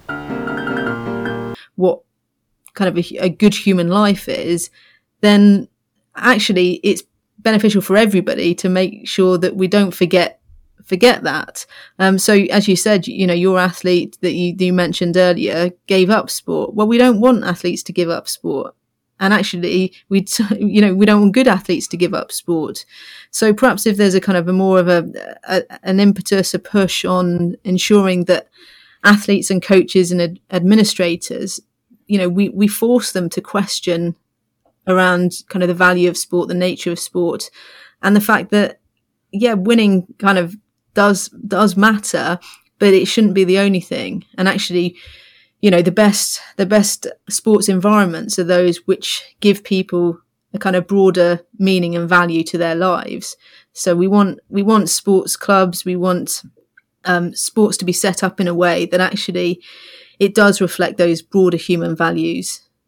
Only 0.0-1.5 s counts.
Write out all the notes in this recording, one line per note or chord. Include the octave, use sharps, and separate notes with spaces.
D2 F6
C3 G3 A#3
D2 F6
G6
C3 G3 A#3 F6
G6
A#2 F6
G3 A#3
A#2 G6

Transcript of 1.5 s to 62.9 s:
what kind of a, a good human life is, then actually it's beneficial for everybody to make sure that we don't forget forget that. Um, so as you said, you know, your athlete that you, you mentioned earlier gave up sport. Well, we don't want athletes to give up sport. And actually, we, you know, we don't want good athletes to give up sport. So perhaps if there's a kind of a more of a, a an impetus, a push on ensuring that athletes and coaches and ad- administrators, you know, we, we force them to question around kind of the value of sport, the nature of sport, and the fact that, yeah, winning kind of does does matter, but it shouldn't be the only thing. And actually, you know, the best the best sports environments are those which give people a kind of broader meaning and value to their lives. So we want we want sports clubs, we want um, sports to be set up in a way that actually it does reflect those broader human values